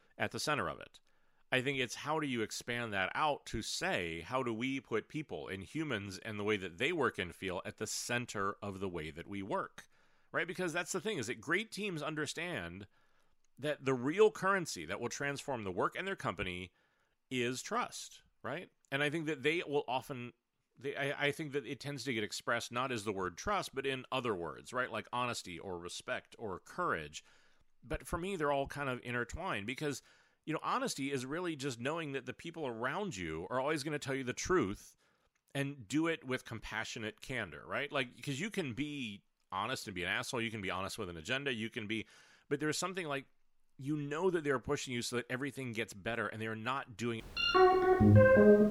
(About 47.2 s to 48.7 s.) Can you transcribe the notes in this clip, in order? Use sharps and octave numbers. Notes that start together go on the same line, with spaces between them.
F6
F#4
F#4
G#2
C5
G#3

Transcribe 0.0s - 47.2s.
at the center of it. I think it's how do you expand that out to say, how do we put people and humans and the way that they work and feel at the center of the way that we work? Right? Because that's the thing is that great teams understand that the real currency that will transform the work and their company is trust, right? And I think that they will often they, I, I, think that it tends to get expressed not as the word trust, but in other words, right? Like honesty or respect or courage. But for me, they're all kind of intertwined because you know, honesty is really just knowing that the people around you are always going to tell you the truth and do it with compassionate candor, right? Like, because you can be honest and be an asshole, you can be honest with an agenda, you can be, but there's something like, you know that they're pushing you so that everything gets better and they're not doing